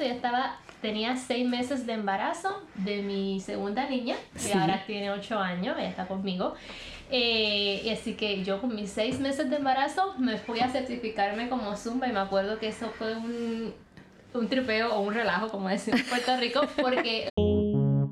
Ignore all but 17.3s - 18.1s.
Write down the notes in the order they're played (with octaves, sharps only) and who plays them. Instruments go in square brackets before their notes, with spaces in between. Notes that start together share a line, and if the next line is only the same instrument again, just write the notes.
[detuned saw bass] F2 [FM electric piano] G#3
[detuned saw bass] C#3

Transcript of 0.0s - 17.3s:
yo estaba, tenía seis meses de embarazo de mi segunda niña, que Sí. ahora tiene ocho años, ella está conmigo. Eh, y así que yo con mis seis meses de embarazo me fui a certificarme como Zumba y me acuerdo que eso fue un, un tripeo o un relajo, como decimos en Puerto Rico, porque